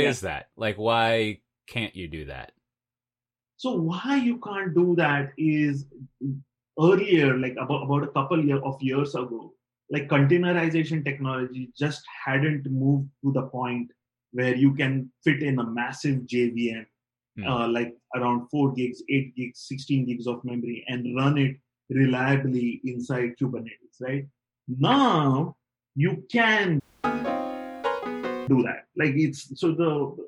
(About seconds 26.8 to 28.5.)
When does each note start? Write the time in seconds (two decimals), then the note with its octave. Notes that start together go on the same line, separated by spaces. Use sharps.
27.04 D#2 D3 B3 G#5 D#6 F6
27.24 C4 D#4 F4 C#5
27.84 A#4 B4 C#5 G#5 A#5 C6
28.02 B3 G#4
28.23 B3 F#4 C5